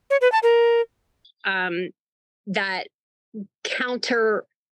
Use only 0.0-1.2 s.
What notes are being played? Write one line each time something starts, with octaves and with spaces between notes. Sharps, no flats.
C#5
B4
A5
A#4